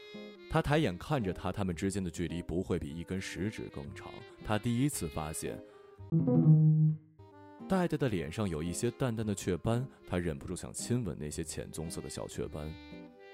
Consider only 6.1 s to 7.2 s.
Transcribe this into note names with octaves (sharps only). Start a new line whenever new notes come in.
E3
C3
B3
E3
D#3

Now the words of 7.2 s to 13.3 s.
戴戴的脸上有一些淡淡的雀斑，他忍不住想亲吻那些浅棕色的小雀斑。